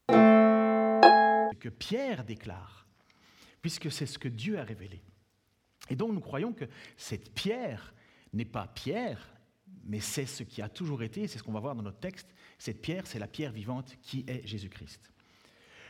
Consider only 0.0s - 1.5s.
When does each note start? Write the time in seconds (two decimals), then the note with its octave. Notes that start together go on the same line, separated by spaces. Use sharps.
0.09 A3 C4
1.03 G#5